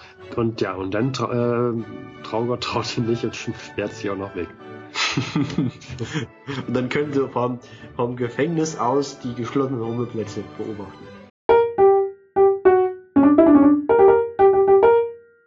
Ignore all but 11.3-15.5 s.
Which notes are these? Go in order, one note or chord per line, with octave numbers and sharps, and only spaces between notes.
A#4
G4
G4
F#4
C#4
D4
E4
D4
C#4
D4
A#4
G4
A#4
G4
G4
G4
A#4